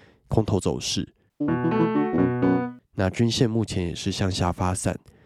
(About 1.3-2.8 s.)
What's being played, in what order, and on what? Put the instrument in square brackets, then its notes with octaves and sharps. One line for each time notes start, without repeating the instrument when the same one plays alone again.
[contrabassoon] D3
[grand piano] B2 [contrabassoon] E3
[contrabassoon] E3
[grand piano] A3
[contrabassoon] E3
[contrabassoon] D3 [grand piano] F#4
[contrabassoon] E2
[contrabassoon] F#2 [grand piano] B2
[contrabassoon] F#2 [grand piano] B3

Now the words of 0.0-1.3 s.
空头走势。